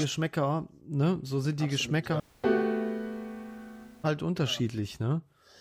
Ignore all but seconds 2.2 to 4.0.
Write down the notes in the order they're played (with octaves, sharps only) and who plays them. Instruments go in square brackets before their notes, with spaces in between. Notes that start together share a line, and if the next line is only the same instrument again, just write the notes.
[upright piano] A3 B3 F#4 G4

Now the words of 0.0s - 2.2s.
Geschmäcker, ne? So sind die Absolut, Geschmäcker ja.